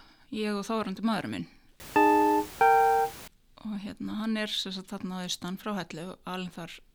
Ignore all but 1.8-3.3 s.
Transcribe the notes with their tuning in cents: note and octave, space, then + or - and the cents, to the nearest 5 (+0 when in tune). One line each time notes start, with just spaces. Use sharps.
D#4 -20 G#4 -10 A5 +0
A#4 -30 G5 +0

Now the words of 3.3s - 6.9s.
Og hérna hann er sérst þarna austan frá hellu alveg þar